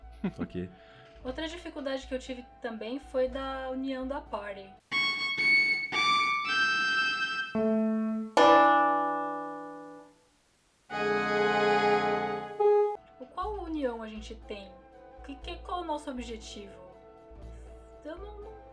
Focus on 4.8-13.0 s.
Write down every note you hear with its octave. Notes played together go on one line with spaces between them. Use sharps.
C#6
C#7
D6 C#7
E6 G6
A3
E3 D4
F2 D3 G#3 G#4 D#5 F#5
G#4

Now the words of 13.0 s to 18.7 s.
Tipo, qual união a gente tem? Que, que, qual é o nosso objetivo? Eu não, não,